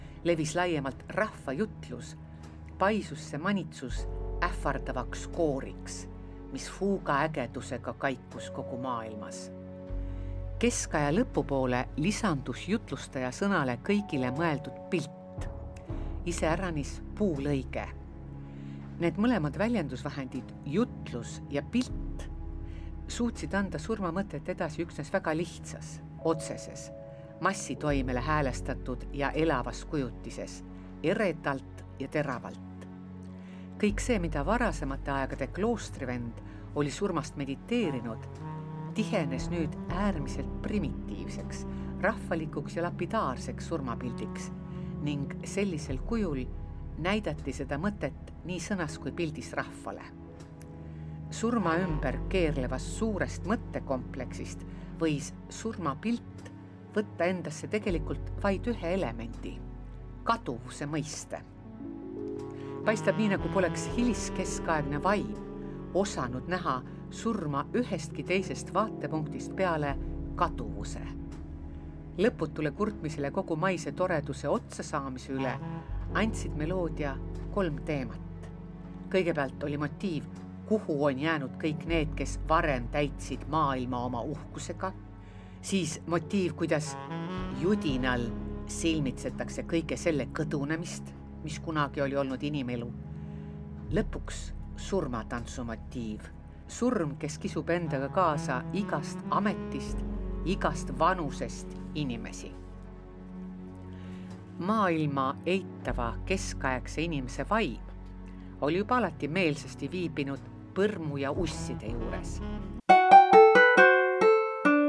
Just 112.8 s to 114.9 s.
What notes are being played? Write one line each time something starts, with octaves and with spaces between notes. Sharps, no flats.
F#4 F#5
G5
A4
B4
F#4 C5
A4
D4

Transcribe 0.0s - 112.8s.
levis laiemalt rahvajutlus, paisus see manitsus ähvardavaks kooriks, mis fuuga ägedusega kaikus kogu maailmas. keskaja lõpupoole lisandus jutlustaja sõnale kõigile mõeldud pilt, iseäranis puulõige. Need mõlemad väljendusvahendid, jutlus ja pilt, suutsid anda surmamõtet edasi üksnes väga lihtsas, otseses massitoimele häälestatud ja elavas kujutises, eredalt ja teravalt. kõik see, mida varasemate aegade kloostrivend oli surmast mediteerinud, tihenes nüüd äärmiselt primitiivseks, rahvalikuks ja lapidaarseks surmapildiks ning sellisel kujul näidati seda mõtet nii sõnas kui pildis rahvale. surma ümber keerlevast suurest mõttekompleksist võis surmapilt võtta endasse tegelikult vaid ühe elemendi, kaduvuse mõiste. paistab nii, nagu poleks hiliskeskaegne vaim osanud näha surma ühestki teisest vaatepunktist peale kaduvuse. lõputule kurtmisele kogu maise toreduse otsasaamise üle andsid meloodia kolm teemat. kõigepealt oli motiiv, kuhu on jäänud kõik need, kes varem täitsid maailma oma uhkusega siis motiiv, kuidas judinal silmitsetakse kõige selle kõdunemist, mis kunagi oli olnud inimelu. lõpuks surmatantsu motiiv, surm, kes kisub endaga kaasa igast ametist, igast vanusest inimesi. maailma eitava keskaegse inimese vaim oli juba alati meelsasti viibinud põrmu ja usside juures.